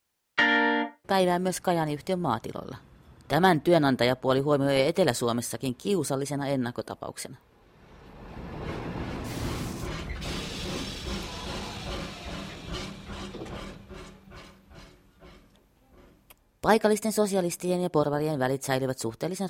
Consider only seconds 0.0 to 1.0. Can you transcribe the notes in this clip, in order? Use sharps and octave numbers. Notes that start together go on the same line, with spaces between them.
A#3 D4 A#4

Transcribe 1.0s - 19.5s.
päivää myös Kajani yhtiön maatiloilla. Tämän työnantajapuoli huomioi Etelä-Suomessakin kiusallisena ennakkotapauksena. Paikallisten sosialistien ja porvarien välit säilyvät suhteellisen